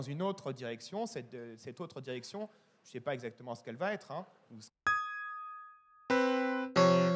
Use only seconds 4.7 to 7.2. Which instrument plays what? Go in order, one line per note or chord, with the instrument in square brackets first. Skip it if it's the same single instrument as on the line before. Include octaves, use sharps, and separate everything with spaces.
[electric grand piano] D#6 G#6
C4 B4
[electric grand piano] C3 [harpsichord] F3 C#5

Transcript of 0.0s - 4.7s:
une autre direction, cette, cette autre direction, je ne sais pas exactement ce qu'elle va être, hein, ou ce